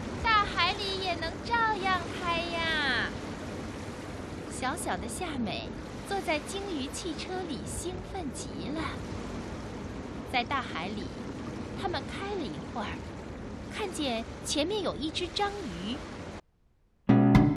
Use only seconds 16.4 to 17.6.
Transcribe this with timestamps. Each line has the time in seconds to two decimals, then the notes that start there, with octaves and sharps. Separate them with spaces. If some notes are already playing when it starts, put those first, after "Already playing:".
17.09 B2 G#3 C#4
17.35 D3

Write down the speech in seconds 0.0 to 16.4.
大海里也能照样开呀！小小的夏美坐在鲸鱼汽车里，兴奋极了。在大海里。他们开了一会儿，看见前面有一只章鱼，